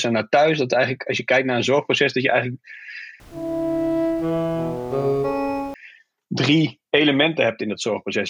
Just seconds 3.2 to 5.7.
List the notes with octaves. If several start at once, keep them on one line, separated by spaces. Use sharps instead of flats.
D3 E4
E3
B2
C#3
C#4 A4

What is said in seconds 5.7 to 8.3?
drie elementen hebt in het zorgproces.